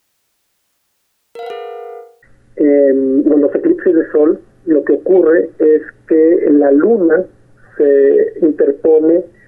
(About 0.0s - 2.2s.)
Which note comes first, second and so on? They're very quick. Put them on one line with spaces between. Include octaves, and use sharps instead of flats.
A#4 F5 B4 F#5 G#4